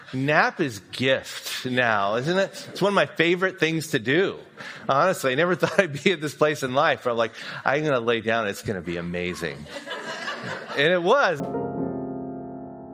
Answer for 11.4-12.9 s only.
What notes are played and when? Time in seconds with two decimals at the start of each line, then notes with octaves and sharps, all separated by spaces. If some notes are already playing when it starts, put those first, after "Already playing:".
Already playing: C#2 C3 F3 A3 C#5
11.54 C#2 A#4
11.76 C3 F3 A3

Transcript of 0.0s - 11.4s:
Nap is gift now, isn't it? It's one of my favorite things to do. Honestly, I never thought I'd be at this place in life where I'm like, I'm going to lay down. It's going to be amazing. and it was.